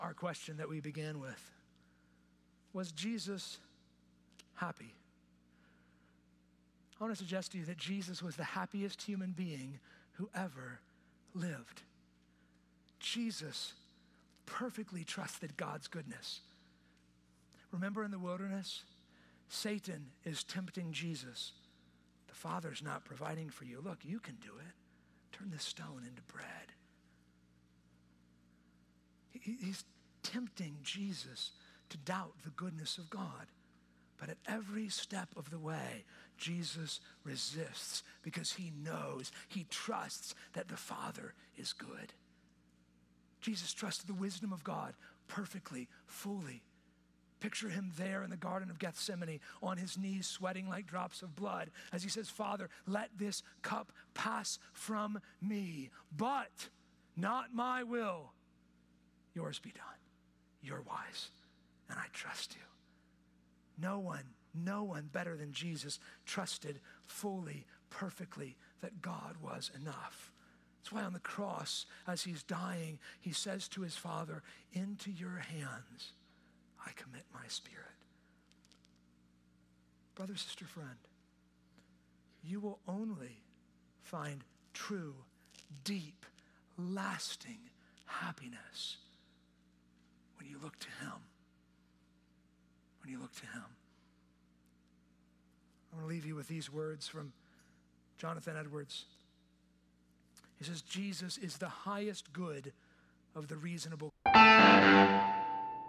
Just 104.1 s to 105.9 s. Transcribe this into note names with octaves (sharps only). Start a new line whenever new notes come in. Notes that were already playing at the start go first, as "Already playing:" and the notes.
G5
A3 A5
G2
G2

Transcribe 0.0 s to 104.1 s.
our question that we began with Was Jesus happy? I want to suggest to you that Jesus was the happiest human being who ever lived. Jesus perfectly trusted God's goodness. Remember in the wilderness? Satan is tempting Jesus. The Father's not providing for you. Look, you can do it. Turn this stone into bread. He's tempting Jesus to doubt the goodness of God. But at every step of the way, Jesus resists because he knows, he trusts that the Father is good. Jesus trusted the wisdom of God perfectly, fully. Picture him there in the Garden of Gethsemane on his knees, sweating like drops of blood, as he says, Father, let this cup pass from me, but not my will, yours be done. You're wise, and I trust you. No one, no one better than Jesus trusted fully, perfectly that God was enough. That's why on the cross, as he's dying, he says to his Father, Into your hands I commit my spirit. Brother, sister, friend, you will only find true, deep, lasting happiness when you look to Him. When you look to Him. I want to leave you with these words from Jonathan Edwards. He says, Jesus is the highest good of the reasonable